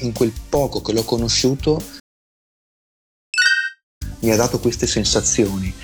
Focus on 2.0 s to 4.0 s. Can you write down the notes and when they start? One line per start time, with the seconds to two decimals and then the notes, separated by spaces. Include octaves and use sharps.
3.34 E7
3.38 F#6
3.42 A#6
3.46 G6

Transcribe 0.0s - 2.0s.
in quel poco che l'ho conosciuto